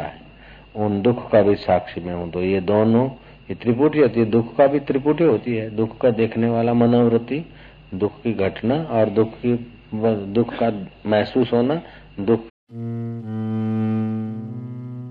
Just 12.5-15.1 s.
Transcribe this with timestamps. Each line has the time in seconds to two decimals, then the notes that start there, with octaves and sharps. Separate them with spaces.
12.72 A#2
13.24 A2
14.29 B2